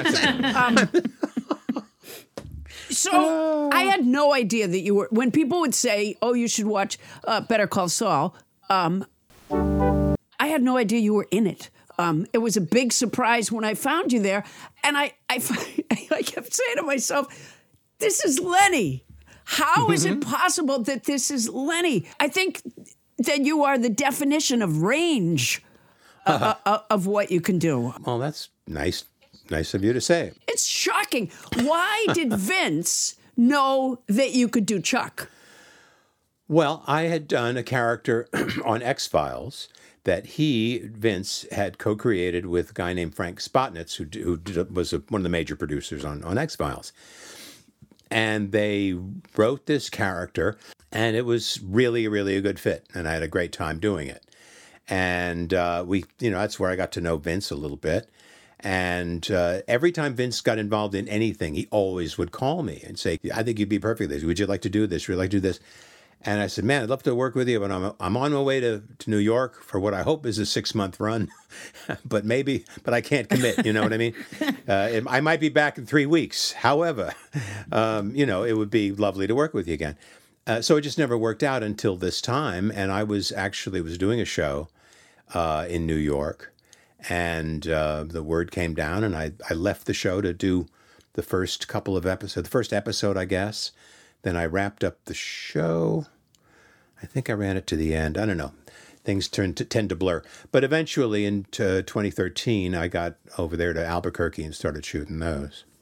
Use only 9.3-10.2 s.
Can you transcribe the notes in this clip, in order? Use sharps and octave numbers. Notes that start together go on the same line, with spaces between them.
D2 D3 G3 D4 F#4 A4
G4 B4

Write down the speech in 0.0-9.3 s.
Um, so I had no idea that you were. When people would say, "Oh, you should watch uh, Better Call Saul," um,